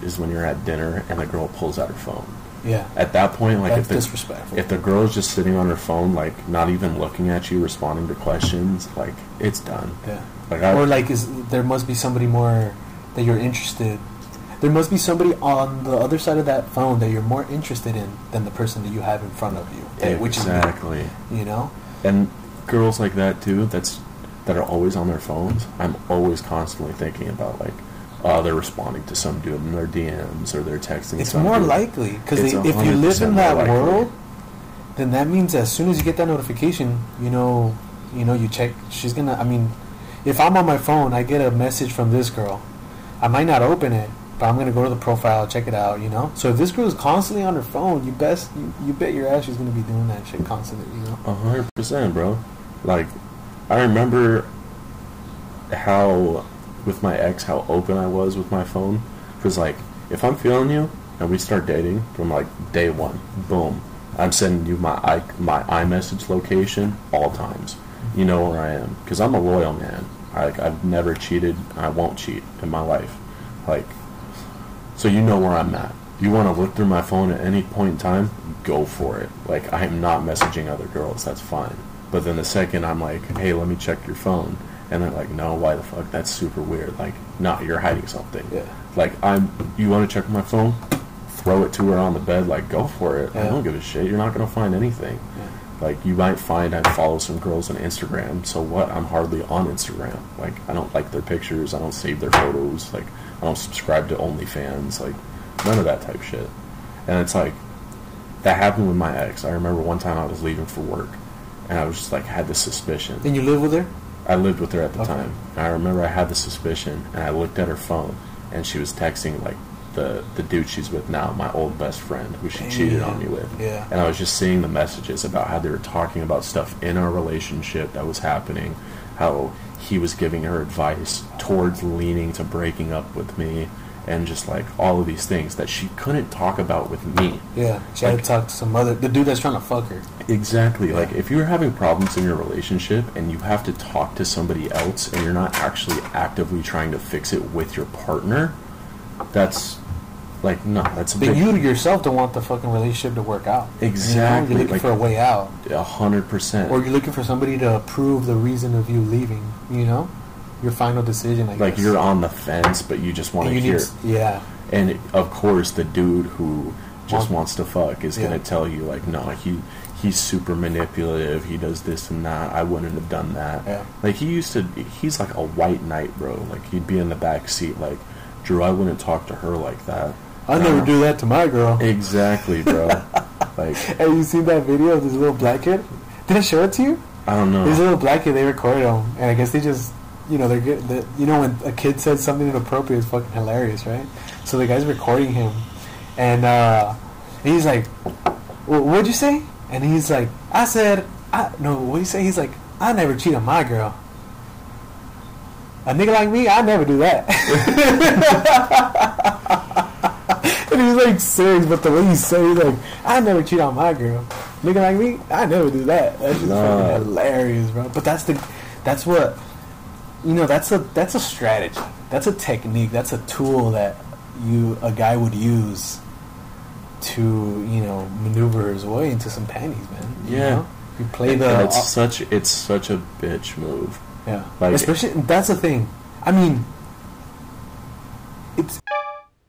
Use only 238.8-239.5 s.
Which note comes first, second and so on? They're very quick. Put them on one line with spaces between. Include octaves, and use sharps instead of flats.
G#5 D5 D6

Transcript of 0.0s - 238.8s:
is when you're at dinner and the girl pulls out her phone. yeah, At that point, like that's if the, disrespectful. if the girl is just sitting on her phone, like not even looking at you, responding to questions, like it's done. yeah. Like I, or like is there must be somebody more that you're interested there must be somebody on the other side of that phone that you're more interested in than the person that you have in front of you that- which is exactly. you know And girls like that too. That's that are always on their phones. I'm always constantly thinking about like, oh, they're responding to some dude in their DMs or they're texting. it's more dude. likely because if you live in that likely. world then that means as soon as you get that notification you know you know you check she's gonna i mean if i'm on my phone i get a message from this girl i might not open it but i'm gonna go to the profile check it out you know so if this girl is constantly on her phone you best you, you bet your ass she's gonna be doing that shit constantly you know A hundred percent, bro. Like, I remember how with my ex how open I was with my phone. Cause like, if I'm feeling you and we start dating from like day one, boom, I'm sending you my i my iMessage location all times. You know where I am because I'm a loyal man. I, I've never cheated. I won't cheat in my life. Like, so you know where I'm at. You want to look through my phone at any point in time, go for it. Like I am not messaging other girls, that's fine. But then the second I'm like, hey, let me check your phone, and they're like, no, why the fuck? That's super weird. Like, nah, you're hiding something. Yeah. Like I'm, you want to check my phone? Throw it to her on the bed. Like, go for it. I don't give a shit. You're not gonna find anything. Yeah. Like you might find I follow some girls on Instagram. So what? I'm hardly on Instagram. Like I don't like their pictures. I don't save their photos. Like I don't subscribe to OnlyFans. Like none of that type shit. And it's like that happened with my ex. I remember one time I was leaving for work, and I was just like had this suspicion. then you live with her I lived with her at the Okay. time. And I remember I had the suspicion, and I looked at her phone, and she was texting like the the dude she's with now, my old best friend, who she cheated on me with. Yeah. And I was just seeing the messages about how they were talking about stuff in our relationship that was happening, how he was giving her advice towards leaning to breaking up with me, and just like all of these things that she couldn't talk about with me. yeah she had to talk to some other the dude that's trying to fuck her Exactly. Yeah. Like if you're having problems in your relationship and you have to talk to somebody else and you're not actually actively trying to fix it with your partner, that's like no, that's a but big you yourself don't want the fucking relationship to work out You know? Exactly, you're looking like- for a way out a hundred percent. or you're looking for somebody to approve the reason of you leaving. You know, your final decision. I Like guess. you're on the fence, but you just want to hear. need, yeah, And of course, the dude who just Want- wants to fuck is Yeah. gonna tell you like, no, he he's super manipulative. He does this and that. I wouldn't have done that. Yeah. Like he used to. He's like a white knight, bro. Like he'd be in the back seat, like, Drew, I wouldn't talk to her like that. I never Uh, do that to my girl. Exactly, bro. like Have you seen that video of this little black kid? Did I show it to you? I don't know. This little black kid, they recorded him, and I guess they just, you know, they're good. The, you know, when a kid says something inappropriate, it's fucking hilarious, right? So the guy's recording him, and uh, he's like, "Wh- "What'd you say?" And he's like, "I said, I no." What you say? He's like, "I never cheat on my girl." A nigga like me, I never do that. and he's like serious, but the way he said, he's like, "I never cheat on my girl." Nigga like me, I never do that. That's just Nah. fucking hilarious, bro. But that's the, that's what, you know, that's a that's a strategy. That's a technique. That's a tool that you a guy would use to you know maneuver his way into some panties, man. You Yeah. know? you play And the it's such it's such a bitch move. yeah, like- especially that's the thing. I mean, it's